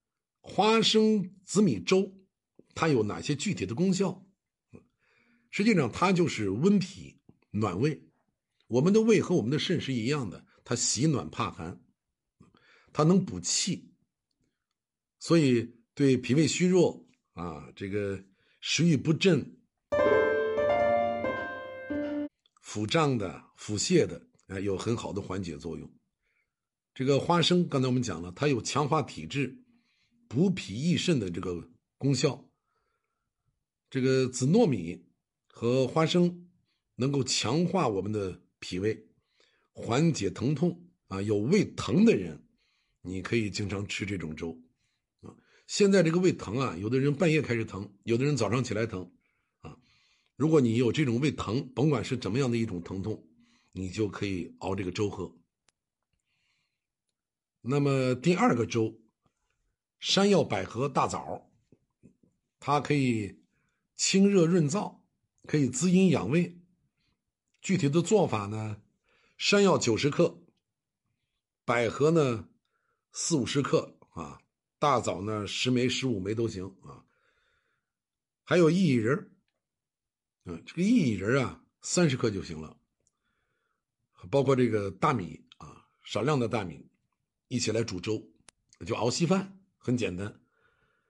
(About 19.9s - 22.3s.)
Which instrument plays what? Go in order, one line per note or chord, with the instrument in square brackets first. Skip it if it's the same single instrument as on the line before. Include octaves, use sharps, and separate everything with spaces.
[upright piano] D5
C5
A4
C5
D5
F5
D5
C5
D4